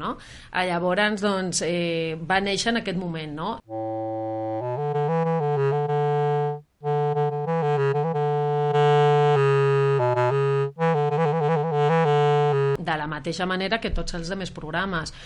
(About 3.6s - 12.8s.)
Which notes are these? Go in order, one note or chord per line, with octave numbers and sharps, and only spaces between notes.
A2
B2
D3
D3
E3
E3
D3
C#3
D3
D3
D3
D3
D3
E3
D3
C#3
D3
E3
D3
D3
C#3
B2
B2
C#3
E3
D3
D3
E3
D3
E3
D3
E3
D3
E3
D3
E3
D3
C#3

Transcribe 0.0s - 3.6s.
No? Llavors doncs, eh, va néixer en aquest moment, no?